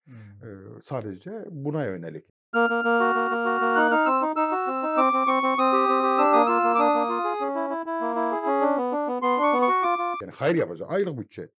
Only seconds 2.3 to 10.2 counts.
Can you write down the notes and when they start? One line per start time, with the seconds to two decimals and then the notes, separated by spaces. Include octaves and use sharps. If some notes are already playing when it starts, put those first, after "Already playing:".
2.54 A#3 F6
2.70 A#3
2.84 A#3
3.00 F#4
3.15 A#3
3.31 A#3
3.45 F#4
3.61 A#3
3.75 D#4 F#6
3.91 D#4 F6
4.06 C4 E6
4.22 D#4
4.36 D#4 E6
4.52 F#4
4.67 C4
4.83 D#4
4.97 C4 D6
5.13 C4
5.27 C4 C#6
5.43 C4
5.58 C4 D#6
5.73 G4
5.89 C4
6.03 G4
6.18 D4 E6
6.33 A#3 D#6
6.47 F4 E6
6.64 A#3
6.75 D6
6.79 D4 D#6
6.94 A#3
7.09 F4
7.24 G#4
7.41 C#4
7.55 E4
7.70 E4
7.86 E4
8.01 A#3
8.16 E4
8.32 G#4
8.46 C#4
8.61 D4
8.77 B3
8.92 D4
9.08 B3
9.22 B3 C6
9.38 D4
9.43 C#6
9.53 B3
9.62 C#6
9.68 F#4
9.83 F4 D6
9.98 F4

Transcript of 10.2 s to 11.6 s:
Yani hayır yapacak. Aylık bütçe.